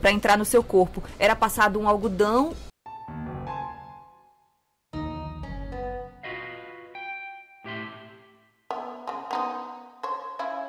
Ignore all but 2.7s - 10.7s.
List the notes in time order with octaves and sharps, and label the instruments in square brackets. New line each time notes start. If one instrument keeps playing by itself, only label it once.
[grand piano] A5
D#2
F#1
G#5 A5 C6
[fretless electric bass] A#1 D#2 D3 [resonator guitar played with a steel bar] D#4
[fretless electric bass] F#1 [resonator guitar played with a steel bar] C#4
[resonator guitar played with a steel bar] B3
[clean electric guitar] F4 F#4 B4 D#5 F5
G5
A2 G4 E5 C6
[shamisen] B3 E5
C#3 G#3
B3 D#4 C5
C5 C#5
C#4 E4 F4